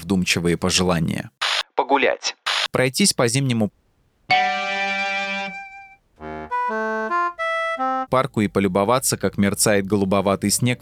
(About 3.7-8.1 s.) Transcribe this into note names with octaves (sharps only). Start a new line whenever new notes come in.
G3 F#5 G5
D#2
B4
A3
F4
E5
C4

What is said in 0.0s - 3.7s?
вдумчивые пожелания. Погулять пройтись по зимнему